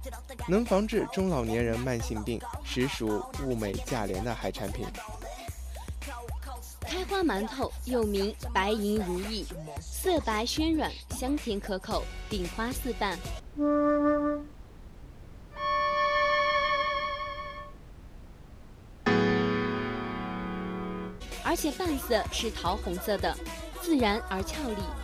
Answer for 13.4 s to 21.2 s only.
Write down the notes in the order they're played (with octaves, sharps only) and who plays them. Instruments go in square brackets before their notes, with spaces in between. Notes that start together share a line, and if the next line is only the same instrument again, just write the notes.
[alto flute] D4
[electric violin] D5 C#6
[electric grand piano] A2 F#3 B3 G#4 G5 A6